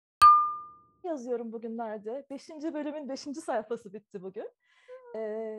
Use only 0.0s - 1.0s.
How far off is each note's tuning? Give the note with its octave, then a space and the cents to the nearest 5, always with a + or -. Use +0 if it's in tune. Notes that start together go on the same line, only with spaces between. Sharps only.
D6 +40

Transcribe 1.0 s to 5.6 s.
yazıyorum bugünlerde. Beşinci bölümün beşinci sayfası bitti bugün. E,